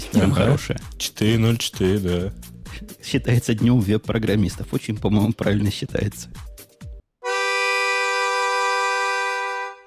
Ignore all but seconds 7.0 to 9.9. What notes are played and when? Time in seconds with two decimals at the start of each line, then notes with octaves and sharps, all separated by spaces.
7.25 G4 B4